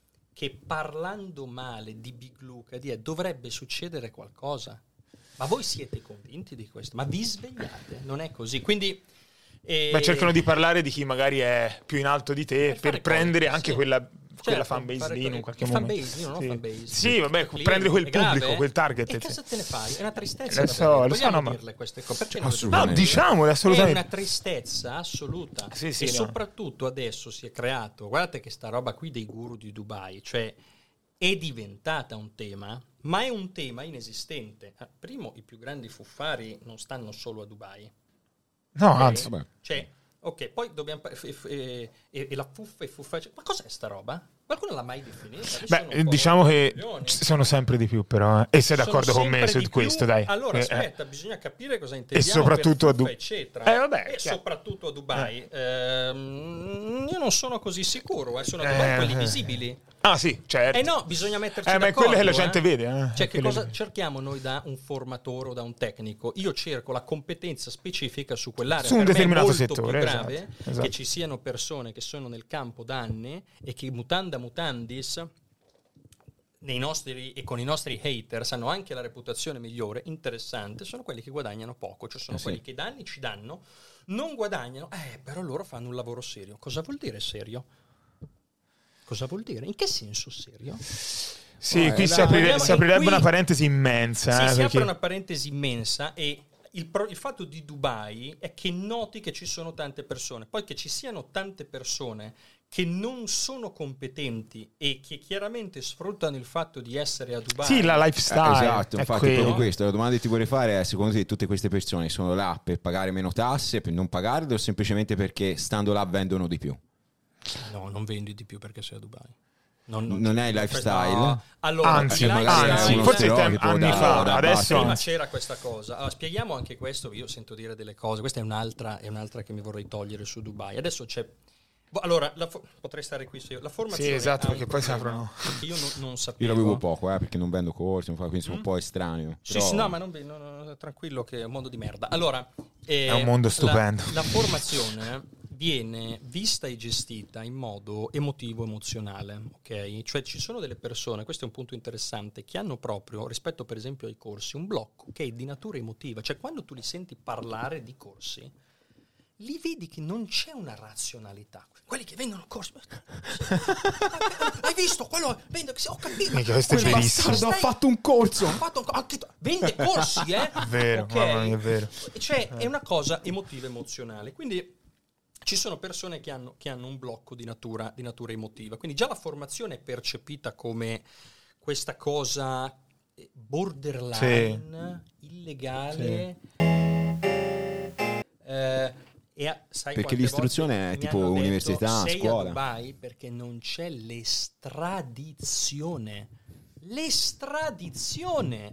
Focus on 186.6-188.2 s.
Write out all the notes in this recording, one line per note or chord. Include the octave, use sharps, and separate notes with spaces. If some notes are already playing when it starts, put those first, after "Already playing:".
Already playing: E2 E3 G#3 C#4
F2 C#3 G3
A#2 G#3 C4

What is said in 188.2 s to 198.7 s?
eh, e sai Perché l'istruzione è tipo detto, università, "Sei scuola." Dubai perché non c'è l'estradizione. L'estradizione!